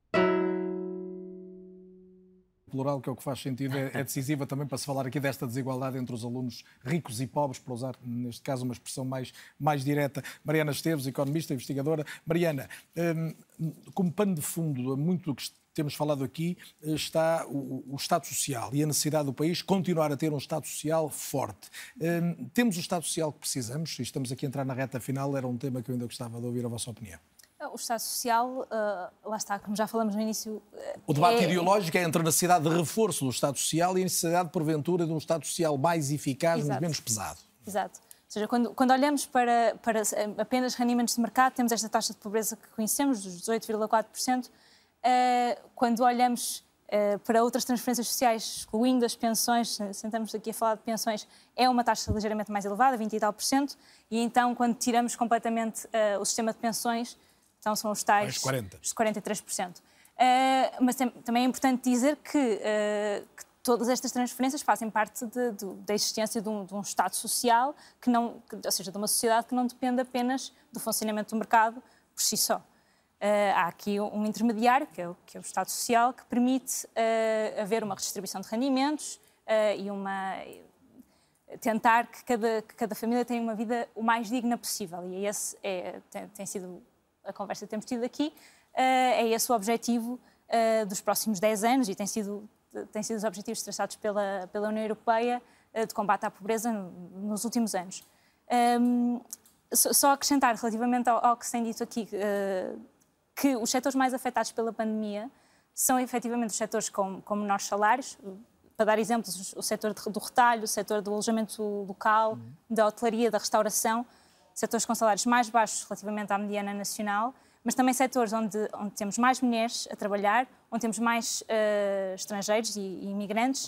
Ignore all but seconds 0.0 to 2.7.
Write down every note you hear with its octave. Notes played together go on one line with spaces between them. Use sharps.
F#3 E4 E5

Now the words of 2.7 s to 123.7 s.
plural, que é o que faz sentido, é, é decisiva também para se falar aqui desta desigualdade entre os alunos ricos e pobres, para usar, neste caso, uma expressão mais, mais direta. Mariana Esteves, economista, investigadora. Mariana, um, como pano de fundo a muito do que temos falado aqui eh, está o, o, Estado Social e a necessidade do país continuar a ter um Estado Social forte. Um, temos o Estado Social que precisamos, e estamos aqui a entrar na reta final, era um tema que eu ainda gostava de ouvir a vossa opinião. O Estado Social, uh, lá está, como já falamos no início. Uh, o debate é... ideológico é entre a necessidade de reforço do Estado Social e a necessidade, porventura, de um Estado Social mais eficaz, mas menos pesado. Exato. Ou seja, quando, quando olhamos para, para apenas rendimentos de mercado, temos esta taxa de pobreza que conhecemos, dos 18,4%, uh, quando olhamos uh, para outras transferências sociais, excluindo as pensões, sentamos aqui a falar de pensões, é uma taxa ligeiramente mais elevada, 20 e tal por cento, e então quando tiramos completamente uh, o sistema de pensões, então são os tais... Mais 40. Os 43%. mas também é importante dizer que, que todas estas transferências fazem parte de, de, da existência de um, de um, Estado social, que não, que, ou seja, de uma sociedade que não depende apenas do funcionamento do mercado por si só. Uh, há aqui um intermediário, que é o, que é o Estado Social, que permite uh, haver uma redistribuição de rendimentos uh, e uma tentar que cada, que cada família tenha uma vida o mais digna possível. E esse é, tem, tem sido a conversa que temos tido aqui, é esse o objetivo dos próximos 10 anos e tem sido, tem sido os objetivos traçados pela, pela União Europeia de combate à pobreza nos últimos anos. Um, só acrescentar relativamente ao, ao, que se tem dito aqui, que os setores mais afetados pela pandemia são efetivamente os setores com, com menores salários. Para dar exemplos, o setor do retalho, o setor do alojamento local, uhum. da hotelaria, da restauração, setores com salários mais baixos relativamente à mediana nacional, mas também setores onde, onde temos mais mulheres a trabalhar, onde temos mais uh, estrangeiros e, e imigrantes,